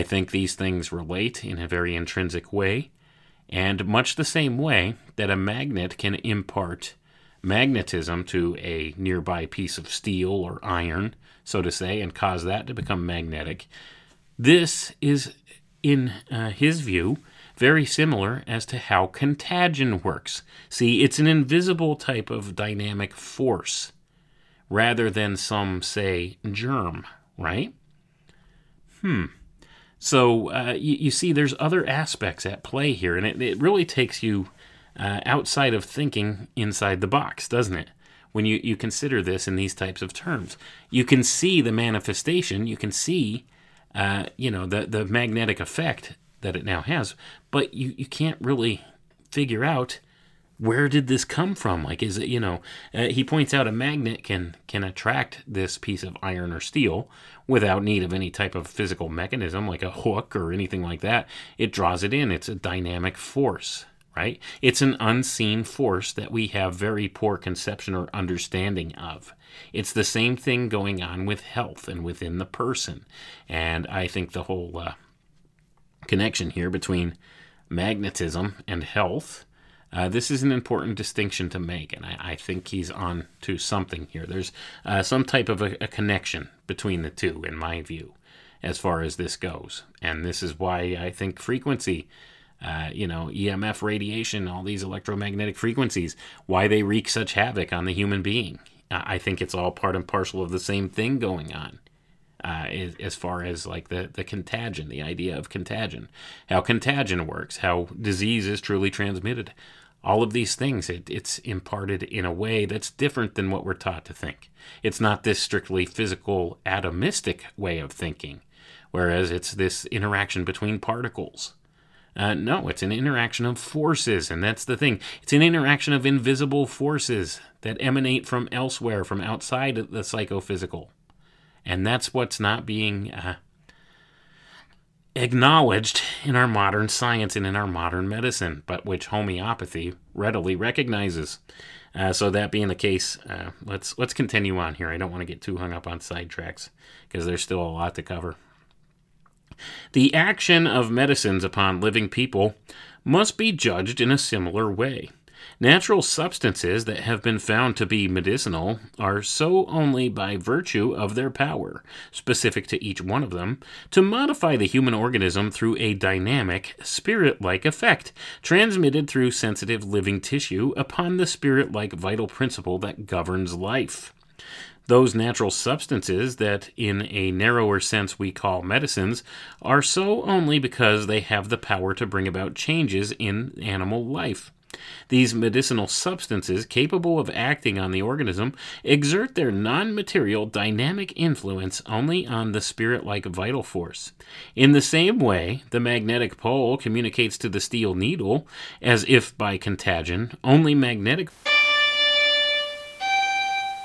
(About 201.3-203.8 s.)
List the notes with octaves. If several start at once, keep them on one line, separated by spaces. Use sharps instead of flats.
D5
G5